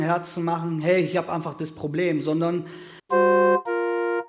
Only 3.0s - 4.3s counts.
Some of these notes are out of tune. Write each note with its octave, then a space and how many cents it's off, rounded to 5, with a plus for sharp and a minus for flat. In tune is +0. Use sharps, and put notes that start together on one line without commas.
G3 +0 F#4 -30 C5 -10
F4 +0 A#4 +0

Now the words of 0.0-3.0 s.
Herzen machen, hey, ich habe einfach das Problem, sondern